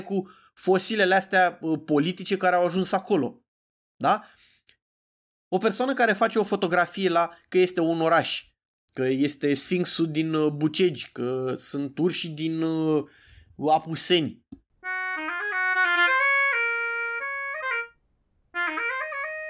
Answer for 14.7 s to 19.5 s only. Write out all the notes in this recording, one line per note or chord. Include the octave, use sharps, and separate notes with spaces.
F#4
D#4
F4
G#4
F#4
F#4
F4
F4
C5
C#5
A#4
C#5
D#5
C5
A#4
F4
D#4
A#4
C5
D#5
C#5
D#5